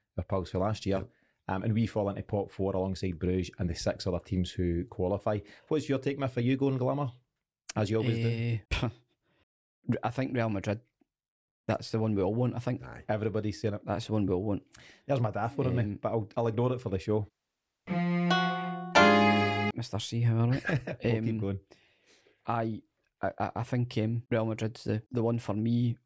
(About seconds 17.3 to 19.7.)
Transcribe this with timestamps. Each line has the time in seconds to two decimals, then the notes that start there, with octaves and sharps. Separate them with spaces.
17.88 F3
18.30 F#4
18.95 G#2 G3 D4 F4 G#4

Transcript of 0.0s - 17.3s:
Our pals for last year. Um, and we fall into pot four alongside Bruges and the six other teams who qualify. What's your take, Miff? Are you going glamour? As you always do. Eh, I think Real Madrid. That's the one we all want. I think Aye. Everybody's saying it. that's the one we all want. There's my daft one on me, Um, but I'll, I'll ignore it for the show.